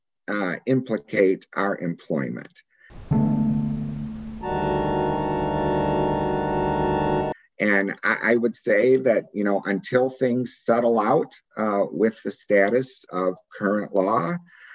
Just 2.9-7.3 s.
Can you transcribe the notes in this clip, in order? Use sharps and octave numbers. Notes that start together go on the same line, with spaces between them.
D3 G#3 A3 B3
D2 D#3 G3 F#4 A5 A#5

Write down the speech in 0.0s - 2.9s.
uh, implicate our employment.